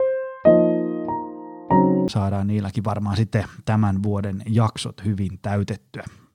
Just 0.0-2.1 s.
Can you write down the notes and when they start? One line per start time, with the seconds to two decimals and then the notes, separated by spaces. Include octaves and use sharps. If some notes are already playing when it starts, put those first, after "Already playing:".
Already playing: C5
0.45 F3 A#3 D#4 D#5
1.08 A#5
1.70 C#3 F#3 C4 D#4 A#5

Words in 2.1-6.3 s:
Saadaan niilläkin varmaan sitten tämän vuoden jaksot hyvin täytettyä.